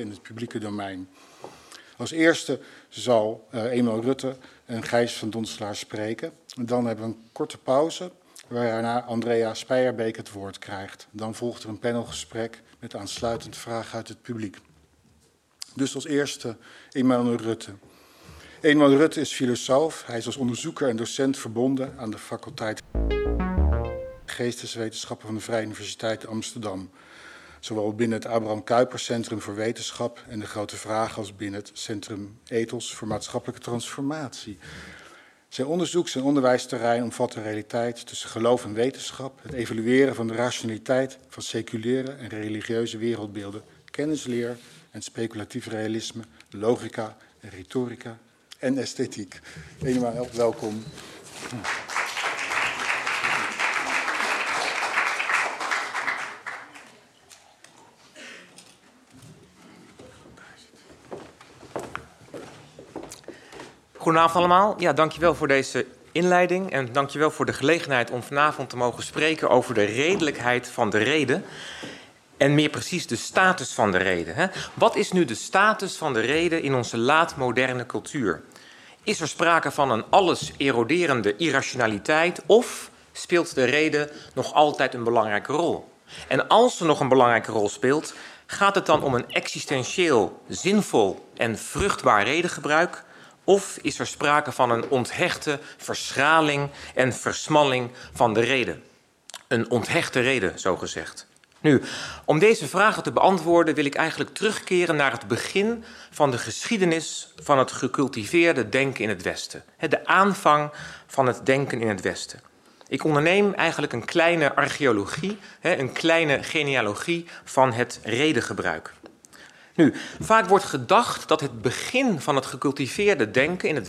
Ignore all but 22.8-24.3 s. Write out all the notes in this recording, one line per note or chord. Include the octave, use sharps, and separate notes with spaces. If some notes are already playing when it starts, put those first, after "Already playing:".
A1
G#4
A#1
F#3
D2
A#2
C5